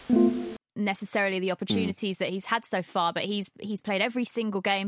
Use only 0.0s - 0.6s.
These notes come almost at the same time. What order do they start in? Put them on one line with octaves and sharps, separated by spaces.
B3 A3 F4